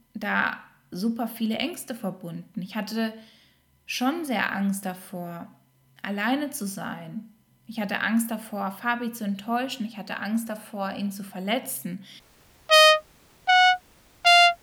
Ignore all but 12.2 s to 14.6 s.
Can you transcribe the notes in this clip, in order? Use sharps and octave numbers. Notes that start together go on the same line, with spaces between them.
D#5
F#5
F5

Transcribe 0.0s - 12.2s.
da super viele Ängste verbunden. Ich hatte schon sehr Angst davor, alleine zu sein. Ich hatte Angst davor, Fabi zu enttäuschen. Ich hatte Angst davor, ihn zu verletzen.